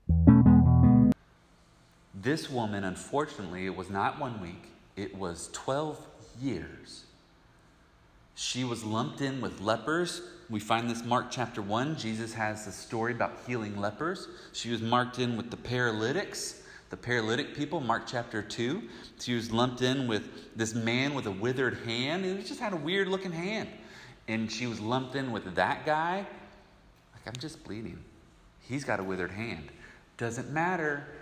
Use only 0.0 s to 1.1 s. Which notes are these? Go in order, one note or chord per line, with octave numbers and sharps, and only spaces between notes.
E2
B2 A3 C#4
E2 G#3 B3
B2
D2 G#3 B3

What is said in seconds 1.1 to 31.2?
This woman, unfortunately, it was not one week, it was 12 years. She was lumped in with lepers. We find this Mark chapter 1. Jesus has a story about healing lepers. She was marked in with the paralytics, the paralytic people, Mark chapter 2. She was lumped in with this man with a withered hand. And he just had a weird looking hand. And she was lumped in with that guy. Like, I'm just bleeding. He's got a withered hand. Doesn't matter.